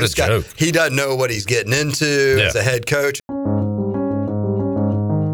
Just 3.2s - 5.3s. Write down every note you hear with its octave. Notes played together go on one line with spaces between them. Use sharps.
C#4
G#2
G#2
G3
C#4
G#2
G#2
G3
C#4
G#2
G#2
D#3